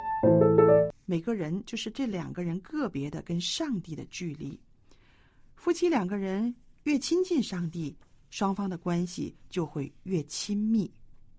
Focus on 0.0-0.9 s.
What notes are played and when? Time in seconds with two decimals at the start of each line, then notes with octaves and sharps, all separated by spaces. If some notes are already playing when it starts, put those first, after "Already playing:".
Already playing: A5
0.23 A2 E3 C5
0.41 A4
0.58 A4
0.68 D5